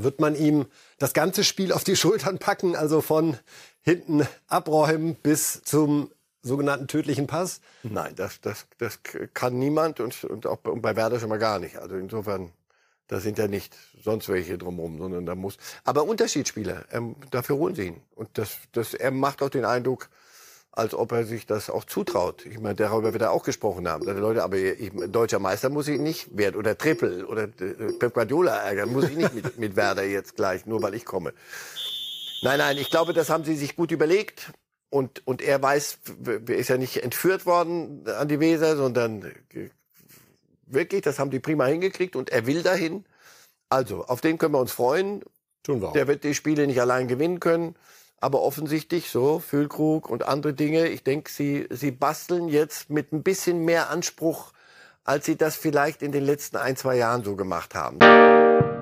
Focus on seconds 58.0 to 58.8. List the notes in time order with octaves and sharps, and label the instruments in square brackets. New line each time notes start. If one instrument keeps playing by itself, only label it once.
[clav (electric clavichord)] A#3 D#4 G4 D5